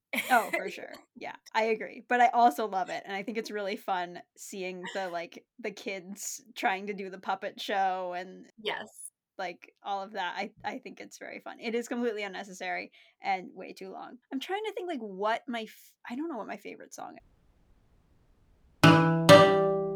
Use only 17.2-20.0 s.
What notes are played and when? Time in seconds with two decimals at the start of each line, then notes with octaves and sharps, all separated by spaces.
18.83 E3
19.29 G3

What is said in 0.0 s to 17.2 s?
oh, for sure. Yeah, I agree. But I also love it. And I think it's really fun seeing the like the kids trying to do the puppet show and Yes. Like all of that. I I think it's very fun. It is completely unnecessary and way too long. I'm trying to think like what my f- I don't know what my favorite song